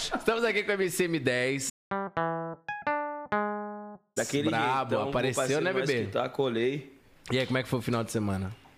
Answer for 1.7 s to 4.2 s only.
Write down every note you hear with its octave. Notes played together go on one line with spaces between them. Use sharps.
G3
E3
G#5
D4
G#3